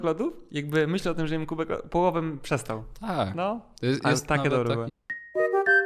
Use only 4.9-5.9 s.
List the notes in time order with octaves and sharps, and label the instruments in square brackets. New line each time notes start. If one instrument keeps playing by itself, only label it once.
[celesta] A#6
[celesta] F#4 A#4 [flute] D#5
[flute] G4
[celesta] G4 F5 A6 [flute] G6